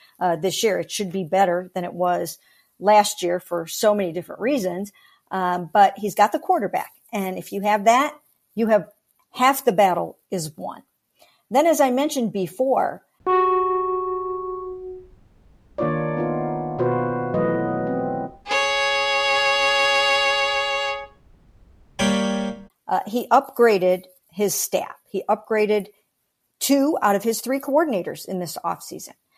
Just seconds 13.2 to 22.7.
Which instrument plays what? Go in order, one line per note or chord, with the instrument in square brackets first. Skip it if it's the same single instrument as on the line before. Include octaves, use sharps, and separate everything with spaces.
[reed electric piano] F#4 [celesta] G4 C#6
[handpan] D#3 A#3 D4 F4 C#5 D5
B3 D#4 F4
B2 F4 F#4 B4 C5
E3 F#3 A3 B3 B4 D#5
C4
[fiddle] G#4 C#5
[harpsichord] G3 A#3 C#5 G5 B5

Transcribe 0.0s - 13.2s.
uh, this year. It should be better than it was last year for so many different reasons, um, but he's got the quarterback, and if you have that, you have half the battle is won. Then, as I mentioned before,